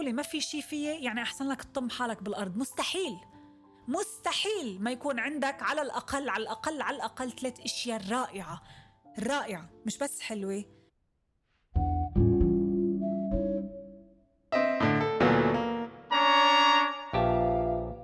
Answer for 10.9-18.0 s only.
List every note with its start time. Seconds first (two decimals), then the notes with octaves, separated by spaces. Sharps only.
11.76 B1 E2 D4 F#5
12.16 E2 A2 G3 A#3 C#4 F4
12.41 E3
13.01 E5
13.31 D#4 E4 C#5
14.52 C4 D#5 E5
14.80 A2 D3
15.01 A4
15.20 D2 A#2 E3 F#3 A3 B3
15.54 A#3
16.12 C#4 D4 C#5 A#5
17.13 A#1 F4 G4 B4 E5 F5 A5